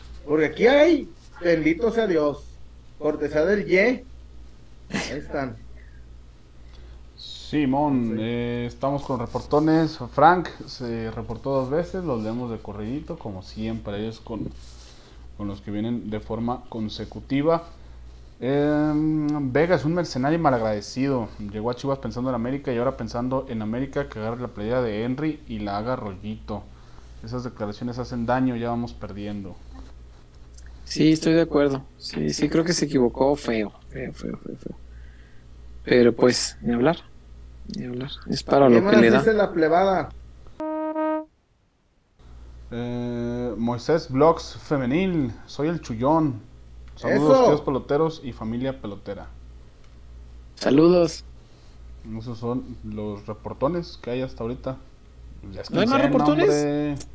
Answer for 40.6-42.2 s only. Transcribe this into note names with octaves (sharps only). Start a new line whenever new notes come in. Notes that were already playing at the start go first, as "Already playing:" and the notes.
Already playing: D#4
D#4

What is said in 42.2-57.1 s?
Eh, Moisés Vlogs Femenil, soy el Chullón. Saludos, Eso. tíos peloteros y familia pelotera. Saludos. Esos son los reportones que hay hasta ahorita. ¿No hay más reportones?